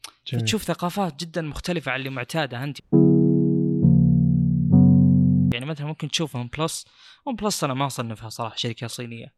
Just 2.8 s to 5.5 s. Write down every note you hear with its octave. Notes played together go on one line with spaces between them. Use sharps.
D3 F#3 B3 E4 G#4
D#2 C#3 F3 A#3
F#2 C#3 F#3 B3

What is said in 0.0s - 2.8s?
جميل. فتشوف ثقافات جدا مختلفة عن اللي معتادة أنت.